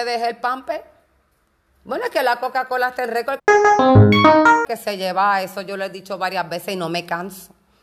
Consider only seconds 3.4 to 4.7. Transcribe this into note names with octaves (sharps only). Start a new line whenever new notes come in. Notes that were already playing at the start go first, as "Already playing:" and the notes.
G#4
G#4
C4
G#2
C#6
D#4
A#4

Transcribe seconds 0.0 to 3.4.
deje el pamper. Bueno, es que la Coca-Cola está el récord